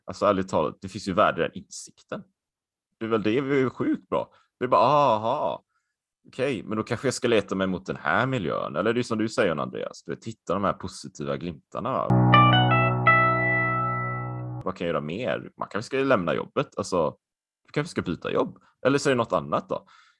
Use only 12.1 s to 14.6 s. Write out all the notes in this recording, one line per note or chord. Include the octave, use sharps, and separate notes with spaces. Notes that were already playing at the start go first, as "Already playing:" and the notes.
Already playing: B1 B2 F#3
D5
F#5
E5
E5